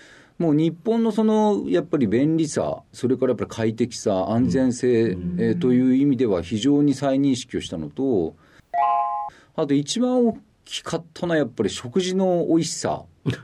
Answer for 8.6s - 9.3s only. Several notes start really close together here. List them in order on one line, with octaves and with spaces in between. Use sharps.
F5 G#5 C6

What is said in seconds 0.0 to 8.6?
もう日本のそのやっぱり便利さ、それからやっぱり快適さ、安全性、えーという意味では非常に再認識をしたのと、